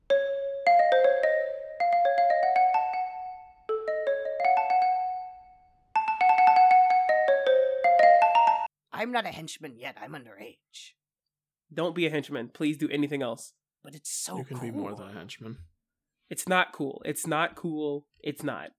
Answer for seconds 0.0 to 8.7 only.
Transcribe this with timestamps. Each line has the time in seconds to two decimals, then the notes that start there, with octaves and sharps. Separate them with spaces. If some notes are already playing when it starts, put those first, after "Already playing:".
0.10 C#5
0.67 F5
0.79 D#5
0.92 C5
1.04 C#5
1.23 D#5
1.80 F5
1.93 F5
2.05 C#5
2.18 F5
2.30 D#5
2.43 F#5
2.56 F#5
2.74 A5
2.93 F#5
3.69 A4
3.88 D#5
4.07 C#5
4.25 D#5
4.40 F5
4.45 F#5
4.57 A5
4.70 F#5
4.82 F#5
5.96 A5
6.08 A5
6.21 F#5
6.29 A5
6.38 F#5
6.47 A5
6.56 F#5
6.71 F#5
6.90 F#5
7.09 D#5
7.28 C#5
7.47 C5
7.84 F5
7.99 D#5
8.03 F5
8.22 A5
8.35 A#5
8.47 A5